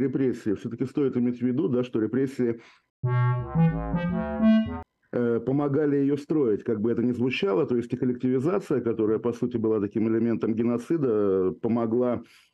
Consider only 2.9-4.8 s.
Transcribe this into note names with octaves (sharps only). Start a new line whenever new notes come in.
B2
C#2
E3
A1
F3
D2
A3
E2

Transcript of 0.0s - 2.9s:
репрессии, все-таки стоит иметь в виду, да, что репрессии